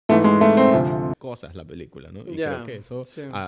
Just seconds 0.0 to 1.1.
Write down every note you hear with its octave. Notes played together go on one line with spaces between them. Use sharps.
G#2 E3 A3
G#3
A3
C4
D2 C3 F3